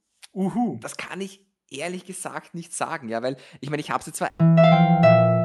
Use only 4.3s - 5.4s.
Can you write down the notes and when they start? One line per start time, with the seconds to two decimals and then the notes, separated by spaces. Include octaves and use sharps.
4.39 E3
4.57 E5
4.63 F5
4.71 F3 G5
5.02 A#2 E5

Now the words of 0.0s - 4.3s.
Uhu. Das kann ich ehrlich gesagt nicht sagen, ja, weil ich meine, ich habe sie zwar